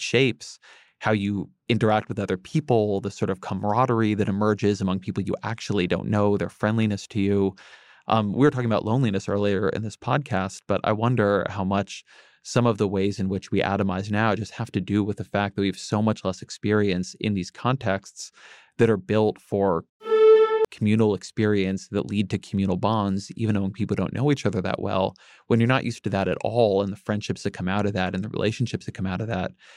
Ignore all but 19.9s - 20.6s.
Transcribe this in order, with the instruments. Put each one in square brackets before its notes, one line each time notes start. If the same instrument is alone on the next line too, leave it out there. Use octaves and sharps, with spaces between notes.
[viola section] A4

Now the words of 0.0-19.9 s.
shapes how you interact with other people, the sort of camaraderie that emerges among people you actually don't know, their friendliness to you. Um, we were talking about loneliness earlier in this podcast, but I wonder how much some of the ways in which we atomize now just have to do with the fact that we have so much less experience in these contexts that are built for